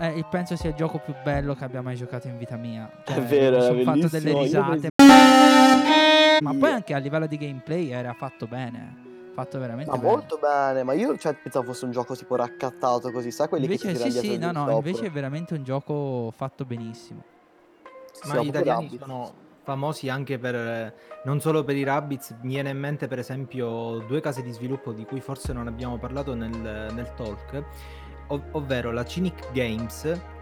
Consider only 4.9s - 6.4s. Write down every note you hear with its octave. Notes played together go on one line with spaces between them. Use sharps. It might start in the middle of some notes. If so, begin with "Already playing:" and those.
C#4
C4 D4
D4
D#4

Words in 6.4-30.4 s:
Ma poi anche a livello di gameplay era fatto bene. Fatto veramente Ma bene. molto bene, ma io cioè, pensavo fosse un gioco tipo raccattato così, sai quelli Invece che ti sì, sì, no, no, invece è veramente un gioco fatto benissimo. Sì, Ma gli italiani Rabbids. sono famosi anche per non solo per i Rabbids, mi viene in mente per esempio due case di sviluppo di cui forse non abbiamo parlato nel, nel talk, ov- ovvero la Cynic Games